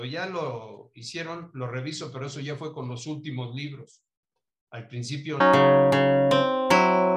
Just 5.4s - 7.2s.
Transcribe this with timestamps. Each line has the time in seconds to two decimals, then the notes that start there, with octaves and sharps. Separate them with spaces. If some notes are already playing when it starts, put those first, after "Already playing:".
Already playing: F#3 C#4 D#4
5.53 C#3
5.92 C#3
6.31 C4
6.70 F#3 E4